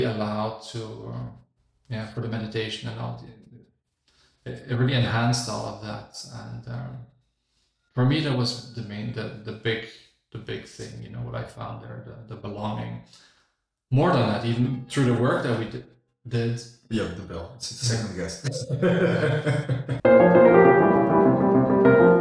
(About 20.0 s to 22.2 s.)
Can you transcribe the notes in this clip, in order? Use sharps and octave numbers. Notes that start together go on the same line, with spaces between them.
A#2 C5
F3 C#5
A#2 C5
A#4
F3 G4
C#3 G4
E3 G3
C#3
E3 G3
C3
G3
C3
G3
C3 A#4
F3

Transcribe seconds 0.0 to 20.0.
allowed to, uh, yeah, for the meditation and all the, it, really enhanced all of that. And um, for me, that was the main, the, the big, the big thing. You know what I found there, the, the belonging. More than that, even through the work that we did. Did yeah, the bell. It's the second guest.